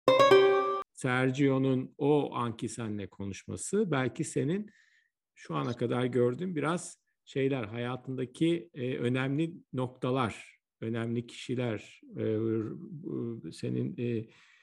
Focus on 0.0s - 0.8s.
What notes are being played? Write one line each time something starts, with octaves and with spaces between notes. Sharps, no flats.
C5
C#5
G4